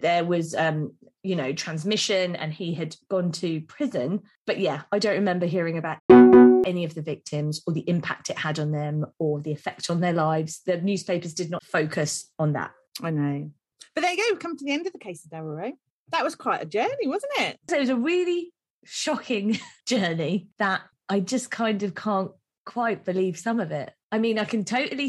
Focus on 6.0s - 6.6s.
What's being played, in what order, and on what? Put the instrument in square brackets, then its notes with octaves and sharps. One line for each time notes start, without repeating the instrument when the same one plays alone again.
[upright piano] B3 [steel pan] F#4
[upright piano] B3 [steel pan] F#4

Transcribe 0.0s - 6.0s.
there was, um, you know, transmission, and he had gone to prison. But yeah, I don't remember hearing about